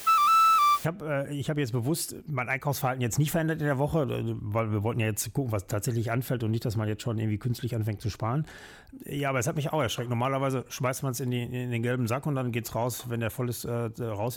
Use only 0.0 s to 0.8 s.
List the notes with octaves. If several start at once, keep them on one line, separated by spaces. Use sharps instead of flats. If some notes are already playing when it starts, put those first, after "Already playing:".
E6
D6
E6
D6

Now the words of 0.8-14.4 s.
habe äh, hab jetzt bewusst mein Einkaufsverhalten jetzt nicht verändert in der Woche, äh, weil wir wollten ja jetzt gucken, was tatsächlich anfällt und nicht, dass man jetzt schon irgendwie künstlich anfängt zu sparen. Ja, aber es hat mich auch erschreckt. Normalerweise schmeißt man es in, in, den gelben Sack und dann geht es raus, wenn der voll ist, äh, raus